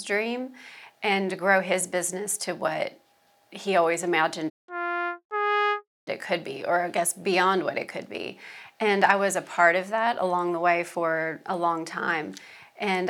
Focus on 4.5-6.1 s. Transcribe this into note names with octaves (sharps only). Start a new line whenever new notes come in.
F4
G#4